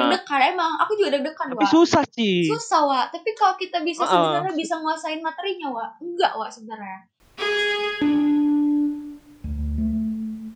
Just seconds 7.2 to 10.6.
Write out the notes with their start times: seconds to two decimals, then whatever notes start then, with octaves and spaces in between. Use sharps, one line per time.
7.38 G#4
8.01 D4
9.44 D2
9.78 A3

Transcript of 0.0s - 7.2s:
deg-degan emang aku juga deg-degan Tapi wa susah sih. susah wa tapi kalau kita bisa Ah. sebenarnya bisa nguasain materinya wa enggak wa sebenarnya.